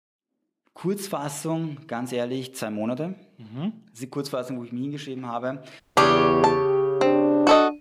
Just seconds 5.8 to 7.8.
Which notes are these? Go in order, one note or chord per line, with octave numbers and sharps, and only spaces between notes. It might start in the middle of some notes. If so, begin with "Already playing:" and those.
E2 C#3 D4 G4 C#5
A5
C4 D4
F#4 A4 D#5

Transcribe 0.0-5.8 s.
Kurzfassung, ganz ehrlich, zwei Monate. Mhm. Das ist die Kurzfassung, wo ich mich hingeschrieben habe.